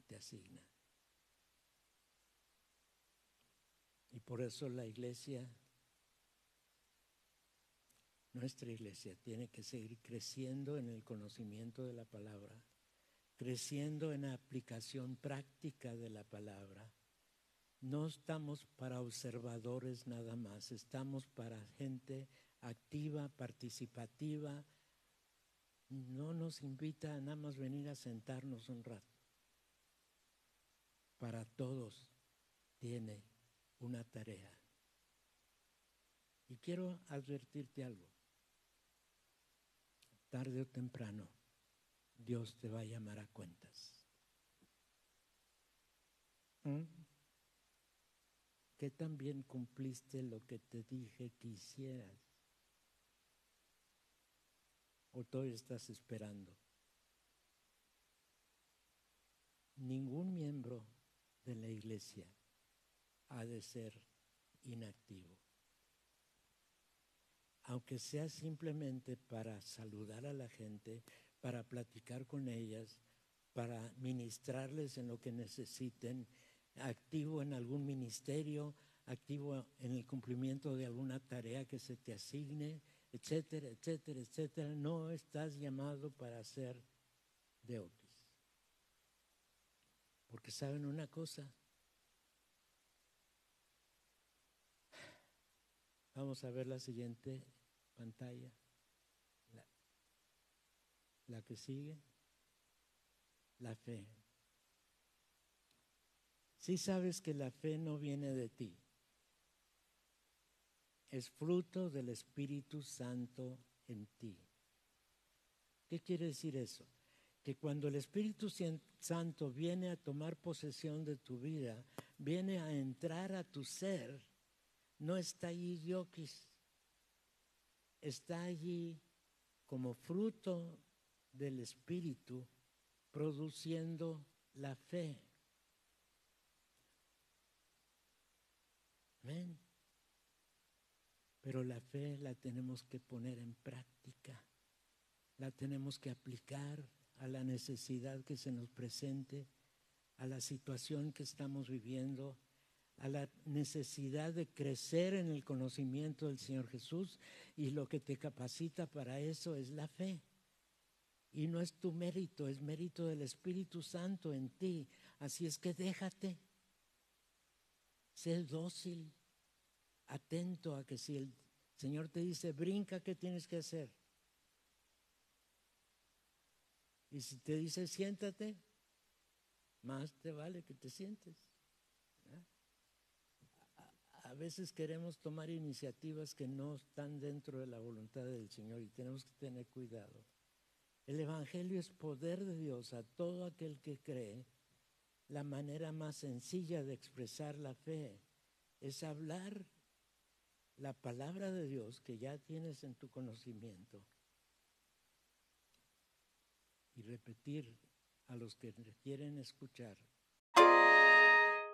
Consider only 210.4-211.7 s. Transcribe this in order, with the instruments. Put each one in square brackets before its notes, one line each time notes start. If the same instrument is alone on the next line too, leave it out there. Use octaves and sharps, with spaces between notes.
[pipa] C4 F4 D5 [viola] G#4 D#5 [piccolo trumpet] A#5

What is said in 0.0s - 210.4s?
te asigna. Y por eso la iglesia, nuestra iglesia, tiene que seguir creciendo en el conocimiento de la palabra, creciendo en la aplicación práctica de la palabra. No estamos para observadores nada más, estamos para gente activa, participativa, no nos invita a nada más venir a sentarnos un rato. Para todos tiene una tarea. Y quiero advertirte algo. Tarde o temprano, Dios te va a llamar a cuentas. ¿Mm? Que también cumpliste lo que te dije que hicieras o todavía estás esperando? Ningún miembro de la iglesia ha de ser inactivo. Aunque sea simplemente para saludar a la gente, para platicar con ellas, para ministrarles en lo que necesiten, activo en algún ministerio, activo en el cumplimiento de alguna tarea que se te asigne, etcétera, etcétera, etcétera. No estás llamado para ser deotis. Porque saben una cosa. Vamos a ver la siguiente pantalla. La, la que sigue. La fe. Si sabes que la fe no viene de ti es fruto del Espíritu Santo en ti. ¿Qué quiere decir eso? Que cuando el Espíritu Santo viene a tomar posesión de tu vida, viene a entrar a tu ser, no está allí yoquis, está allí como fruto del Espíritu produciendo la fe. Amén. Pero la fe la tenemos que poner en práctica, la tenemos que aplicar a la necesidad que se nos presente, a la situación que estamos viviendo, a la necesidad de crecer en el conocimiento del Señor Jesús y lo que te capacita para eso es la fe. Y no es tu mérito, es mérito del Espíritu Santo en ti. Así es que déjate, sé dócil, atento a que si el Señor te dice, brinca, ¿qué tienes que hacer? Y si te dice, siéntate, más te vale que te sientes. A, veces queremos tomar iniciativas que no están dentro de la voluntad del Señor y tenemos que tener cuidado. El Evangelio es poder de Dios a todo aquel que cree. La manera más sencilla de expresar la fe es hablar la palabra de Dios que ya tienes en tu conocimiento y repetir a los que quieren escuchar